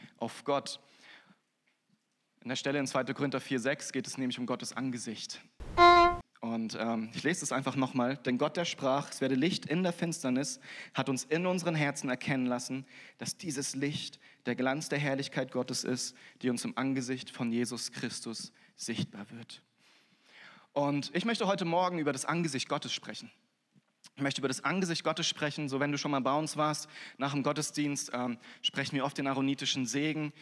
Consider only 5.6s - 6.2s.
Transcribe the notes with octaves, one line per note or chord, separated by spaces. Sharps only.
F4